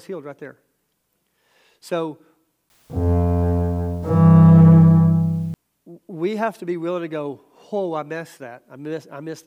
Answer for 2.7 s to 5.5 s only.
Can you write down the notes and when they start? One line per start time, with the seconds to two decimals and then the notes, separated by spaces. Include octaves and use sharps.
2.93 F2
4.05 G2 E3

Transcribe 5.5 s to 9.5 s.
we have to be willing to go, oh, I messed that. I missed, I messed